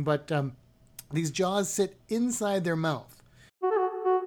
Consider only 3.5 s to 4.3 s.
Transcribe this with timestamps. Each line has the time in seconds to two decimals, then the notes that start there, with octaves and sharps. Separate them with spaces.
3.63 F#4
3.71 A4
3.78 F#4
4.05 F#4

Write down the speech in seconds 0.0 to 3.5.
But um, these jaws sit inside their mouth,